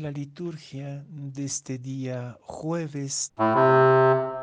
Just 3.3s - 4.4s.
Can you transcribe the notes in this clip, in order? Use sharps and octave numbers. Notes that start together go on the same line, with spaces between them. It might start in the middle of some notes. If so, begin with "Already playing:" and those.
A2
C3